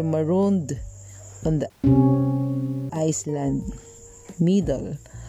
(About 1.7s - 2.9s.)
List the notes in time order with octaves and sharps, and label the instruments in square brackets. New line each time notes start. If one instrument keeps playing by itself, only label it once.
[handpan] C3 C#4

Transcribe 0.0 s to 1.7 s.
marooned on the